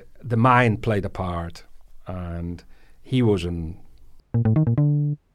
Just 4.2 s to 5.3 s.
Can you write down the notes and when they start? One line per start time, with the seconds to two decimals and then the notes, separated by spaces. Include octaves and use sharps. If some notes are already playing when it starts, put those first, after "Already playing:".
4.34 A#2
4.45 A2
4.56 D#3
4.67 A#2
4.78 D3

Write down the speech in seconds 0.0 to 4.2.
the mind played a part, and he wasn't